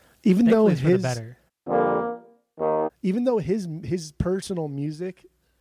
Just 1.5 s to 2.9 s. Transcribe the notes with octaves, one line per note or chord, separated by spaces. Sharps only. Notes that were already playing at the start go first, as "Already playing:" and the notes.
F2 D3 G3 A#3
D#2 D#3